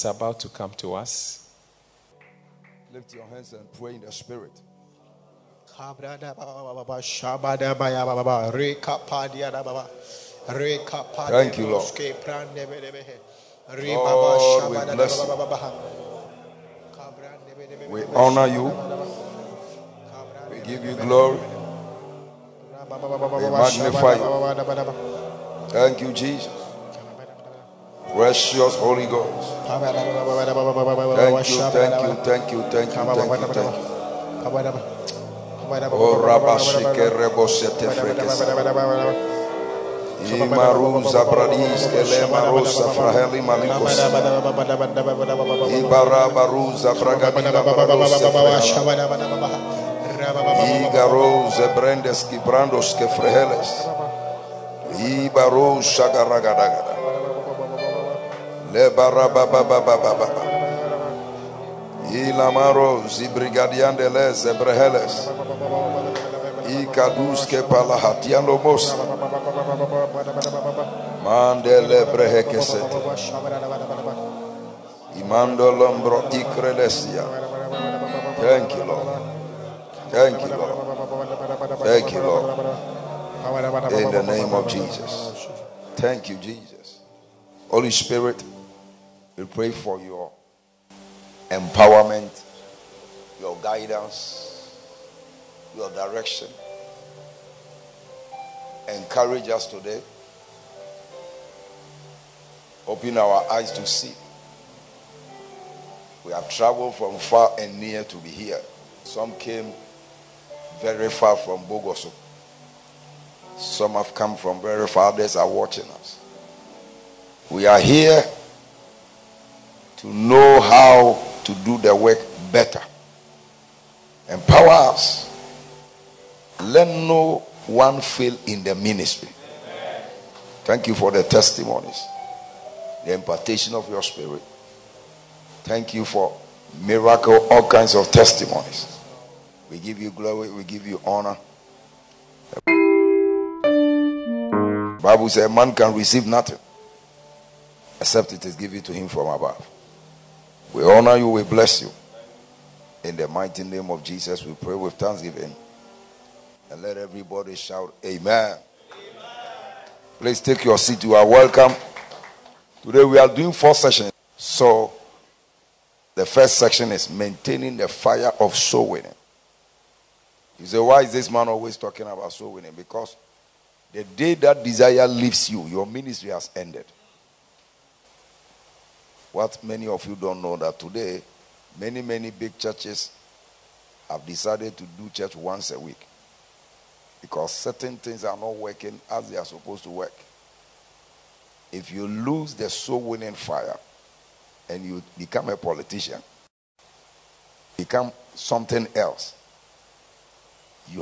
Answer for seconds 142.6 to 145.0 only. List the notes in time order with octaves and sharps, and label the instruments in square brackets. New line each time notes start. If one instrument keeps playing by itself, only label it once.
[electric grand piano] E4 C7 D#7 [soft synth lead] G4
[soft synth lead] D4 [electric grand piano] D5
[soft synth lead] A#3
[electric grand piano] G#2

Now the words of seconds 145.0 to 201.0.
Bible says man can receive nothing except it is given to him from above. We honor you, we bless you. In the mighty name of Jesus, we pray with thanksgiving. And let everybody shout, Amen. Please take your seat. You are welcome. Today we are doing four sessions. So, the first section is maintaining the fire of soul winning. You say, why is this man always talking about soul winning? Because the day that desire leaves you, your ministry has ended. What many of you don't know that today, many, many big churches have decided to do church once a week because certain things are not working as they are supposed to work. If you lose the soul winning fire and you become a politician, become something else, you